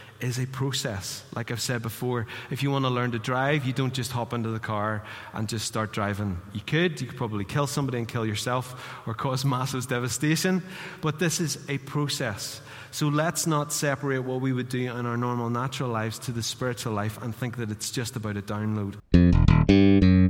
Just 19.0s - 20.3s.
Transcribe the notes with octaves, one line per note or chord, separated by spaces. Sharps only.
F2
E1
D#1
G2
F#2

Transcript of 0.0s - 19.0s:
is a process. Like I've said before, if you want to learn to drive, you don't just hop into the car and just start driving. You could, you could probably kill somebody and kill yourself or cause massive devastation, but this is a process. So let's not separate what we would do in our normal natural lives to the spiritual life and think that it's just about a download.